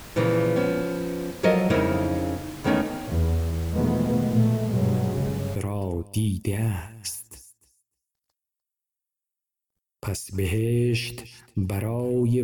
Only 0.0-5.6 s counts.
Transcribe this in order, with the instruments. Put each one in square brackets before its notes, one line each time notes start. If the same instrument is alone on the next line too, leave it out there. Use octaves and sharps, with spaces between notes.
[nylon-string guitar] A#2 C#3 E3 F3
F3 B3 C#4
F3 F#3 A4 A#4 D#5
F2 C#3 A#3 D#4 E4
E2 D#3 A3 B3 C#4 D#4
[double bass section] E2
B2 D#3 F3 G#3 A3 B3
A#2 A3
G2 B2 F#3 G#3
G1 C#3